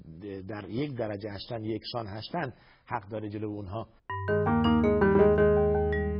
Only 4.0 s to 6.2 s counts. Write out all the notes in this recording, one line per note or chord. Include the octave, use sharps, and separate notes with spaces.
G2
D#3 G#3
D#2 A#3
A#3 D#4
G#3 A#3
D#3 G3
G3
D#2 G#3
D#3 G#3
D#2
D#2
G3